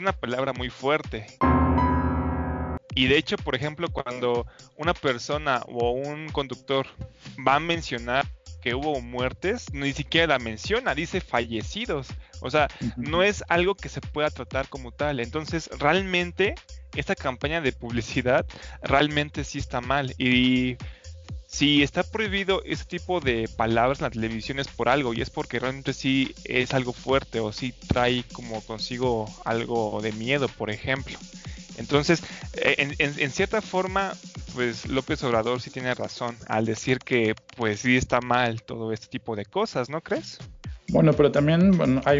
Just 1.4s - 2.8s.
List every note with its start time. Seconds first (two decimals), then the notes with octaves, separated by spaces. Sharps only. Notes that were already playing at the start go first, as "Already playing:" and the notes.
1.41 E1 D2 C3 C6
1.78 B5